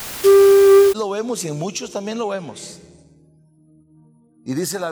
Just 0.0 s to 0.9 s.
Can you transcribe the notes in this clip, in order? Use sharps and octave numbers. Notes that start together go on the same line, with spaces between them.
G4